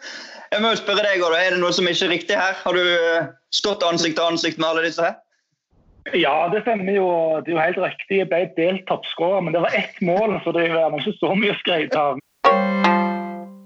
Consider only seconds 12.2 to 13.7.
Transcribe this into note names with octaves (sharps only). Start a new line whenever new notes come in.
G3 A#3 G4 C5 C#5
F3